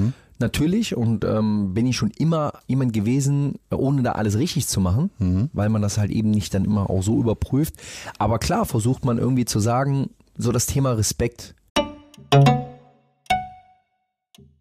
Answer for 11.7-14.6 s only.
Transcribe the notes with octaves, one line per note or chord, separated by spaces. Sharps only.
D4
C#3
B3
F#5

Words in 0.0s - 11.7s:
Natürlich und ähm, bin ich schon immer jemand gewesen, ohne da alles richtig zu machen, weil man das halt eben nicht dann immer auch so überprüft. Aber klar versucht man irgendwie zu sagen, so das Thema Respekt.